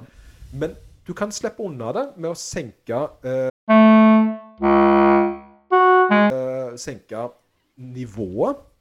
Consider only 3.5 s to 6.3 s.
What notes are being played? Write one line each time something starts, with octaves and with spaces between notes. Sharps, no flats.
A3
C#2
F#4
G#3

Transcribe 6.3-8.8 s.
senke nivået